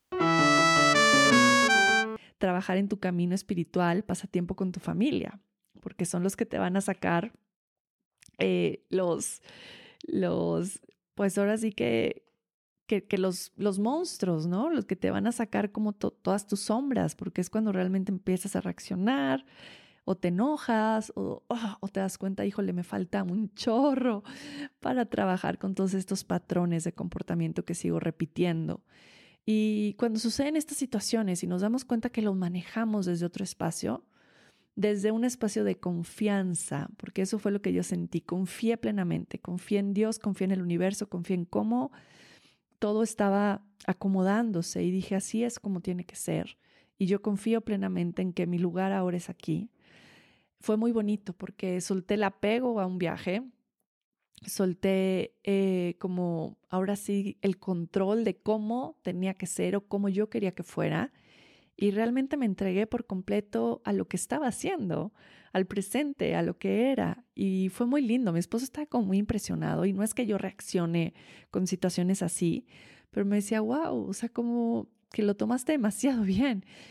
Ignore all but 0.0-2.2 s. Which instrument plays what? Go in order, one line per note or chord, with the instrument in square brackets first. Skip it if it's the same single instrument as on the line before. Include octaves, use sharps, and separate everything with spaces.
[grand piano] F#4
[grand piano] E3 E4 [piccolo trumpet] E5
[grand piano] D3 D4
E3 E4
D3 D4
[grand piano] A3 [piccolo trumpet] D5
[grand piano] C#3 C#4
A3
[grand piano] B2 B3 [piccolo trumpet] C#5
[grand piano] B3
A3
[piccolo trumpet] G5
[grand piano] G3
A3